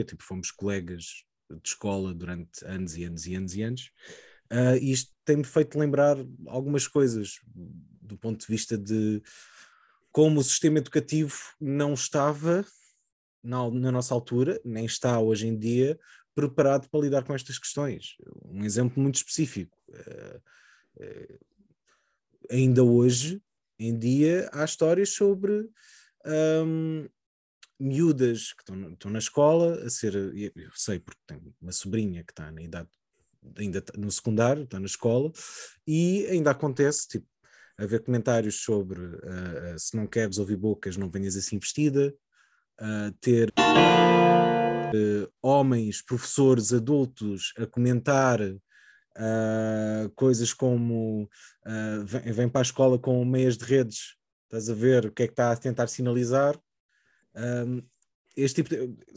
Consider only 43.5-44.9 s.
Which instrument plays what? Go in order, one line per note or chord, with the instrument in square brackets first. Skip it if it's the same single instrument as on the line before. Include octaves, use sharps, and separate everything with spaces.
[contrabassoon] D#2 [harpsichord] F4 F#4 A5
[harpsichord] D3 [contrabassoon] F3 [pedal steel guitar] A#3 B4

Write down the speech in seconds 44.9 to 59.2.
uh, homens, professores adultos a comentar coisas como vem, vem para a escola com meias de redes estás a ver o que é que está a tentar sinalizar. Um, este tipo de,